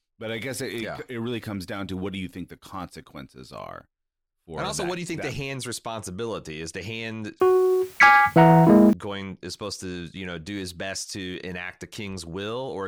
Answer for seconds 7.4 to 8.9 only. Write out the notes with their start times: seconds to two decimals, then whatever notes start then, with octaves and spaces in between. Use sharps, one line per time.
7.41 F#4
8.00 G#5 D6 F6 G#6 B6 C#7
8.36 E3 E5 F#5 A#5
8.67 G#3 A#3 E4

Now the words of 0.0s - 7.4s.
But I guess it, it Yeah. it really comes down to what do you think the consequences are. For and also that- what do you think that- the hand's responsibility is the hand